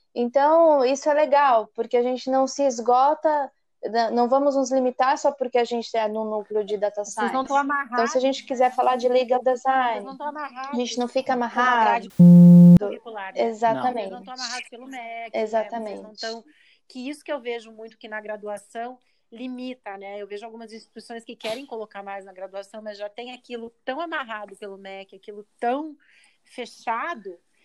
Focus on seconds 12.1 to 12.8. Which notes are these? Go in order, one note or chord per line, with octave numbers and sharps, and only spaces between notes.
F3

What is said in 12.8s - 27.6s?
Curricular, né? Exatamente. Não. Não estão amarrados pelo MEC. Exatamente. Né? Tão... Que isso que eu vejo muito que na graduação limita, né? Eu vejo algumas instituições que querem colocar mais na graduação, mas já tem aquilo tão amarrado pelo MEC, aquilo tão fechado